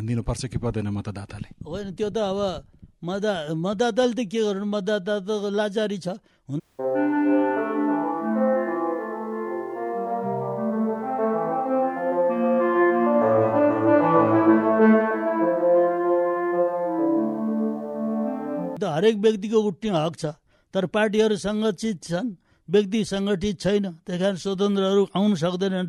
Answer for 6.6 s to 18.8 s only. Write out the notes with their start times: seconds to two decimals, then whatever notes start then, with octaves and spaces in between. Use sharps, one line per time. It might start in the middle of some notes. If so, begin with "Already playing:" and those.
6.78 C3
6.94 D4
7.09 D4
7.26 C3
7.41 D4
7.57 A3
7.73 D4
7.88 E3
8.03 E3
8.20 A3
8.35 C4
8.51 F4
8.66 E3
8.82 F4
8.98 A3
9.13 A3
9.29 F4
9.45 C3
9.60 F4
9.76 A#3
9.92 G3
10.07 A#3
10.23 C3
10.39 G3
10.54 A3
10.70 A3
10.86 A3
11.02 C4
11.17 A3
11.33 E3
11.49 C4
11.64 C4
11.80 F4
11.96 F3
12.12 F3
12.27 A#3
12.43 F3
12.58 F4
12.74 F3
12.90 A#3
13.06 D4
13.21 A2
13.37 A2
13.52 D4
13.69 A2
13.85 D4
13.99 E3
14.15 A2
14.31 E4
14.46 A3
14.62 A3
14.79 A3
14.94 A3
15.10 E4
15.26 E4
15.41 F3
15.57 F3
15.72 F4
15.88 F4
16.04 F3
16.20 F4
16.35 F3
16.51 F3
16.67 F3
16.82 E4
16.97 D3
17.14 A3
17.29 A3
17.45 D3
17.60 D3
17.76 D3
17.92 A3
18.08 D3
18.23 C4
18.39 D3
18.55 F3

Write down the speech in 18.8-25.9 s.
त हरेक व्यक्तिको उठ्ने हक छ। तर पार्टीहरू सङ्गठित छन्। व्यक्ति सङ्गठित छैन। त्यस कारण स्वतन्त्रहरू आउन सक्दैनन्